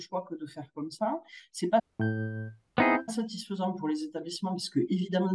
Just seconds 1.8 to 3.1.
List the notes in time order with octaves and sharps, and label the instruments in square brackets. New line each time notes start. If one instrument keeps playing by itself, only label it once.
[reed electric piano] A2 G6
[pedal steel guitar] B3 D#4 G#4 [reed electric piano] C4 E4 G6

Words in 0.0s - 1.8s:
choix que de faire comme ça. C'est pas